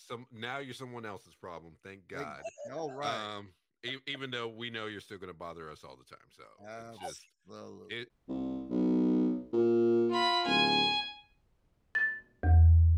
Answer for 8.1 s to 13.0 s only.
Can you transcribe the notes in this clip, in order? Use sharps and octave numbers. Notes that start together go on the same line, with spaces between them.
C2
B1
A#2
F4 B5
D1 G#5
A6
E2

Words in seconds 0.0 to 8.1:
Some now you're someone else's problem. Thank God. All right. Um, even though we know you're still going to bother us all the time. So it's just, it,